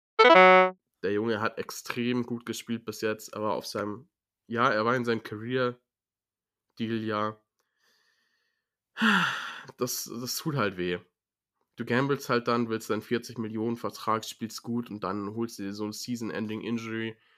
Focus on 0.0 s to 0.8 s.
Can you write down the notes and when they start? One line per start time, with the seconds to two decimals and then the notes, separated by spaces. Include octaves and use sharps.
0.19 A4
0.24 B3
0.30 E4
0.35 F#3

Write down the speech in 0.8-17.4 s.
der Junge hat extrem gut gespielt bis jetzt, aber auf seinem, ja, er war in seinem Career-Deal-Jahr. Das, das tut halt weh. Du gamblest halt dann, willst deinen 40 Millionen Vertrag, spielst gut und dann holst du dir so ein Season-Ending-Injury.